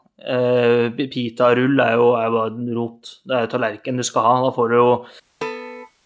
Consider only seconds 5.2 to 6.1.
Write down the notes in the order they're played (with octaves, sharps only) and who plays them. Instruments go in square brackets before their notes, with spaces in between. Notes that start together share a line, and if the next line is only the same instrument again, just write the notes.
[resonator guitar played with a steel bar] B3 A4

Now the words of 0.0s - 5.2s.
Uh, Pita-rull er er jo bare rot. Det er jo tallerken du skal ha. Da får du jo